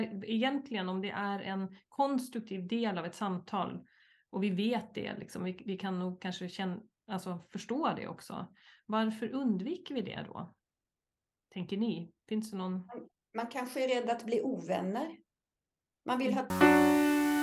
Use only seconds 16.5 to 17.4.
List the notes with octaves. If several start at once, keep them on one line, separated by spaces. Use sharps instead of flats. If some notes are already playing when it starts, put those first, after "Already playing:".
Already playing: F#2 F#3
D4 F#4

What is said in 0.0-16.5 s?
egentligen om det är en konstruktiv del av ett samtal och vi vet det, liksom, vi, vi kan nog kanske känna, alltså förstå det också. Varför undviker vi det då? Tänker ni? Finns det någon? Man kanske är rädd att bli ovänner. Man vill ha mm.